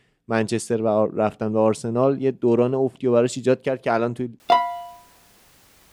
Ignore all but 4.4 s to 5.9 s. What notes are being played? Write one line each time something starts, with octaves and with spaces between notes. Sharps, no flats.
F5 B5